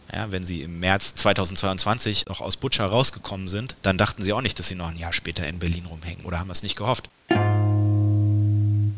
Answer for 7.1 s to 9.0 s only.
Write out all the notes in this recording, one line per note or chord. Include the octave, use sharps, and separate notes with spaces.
G#2 F4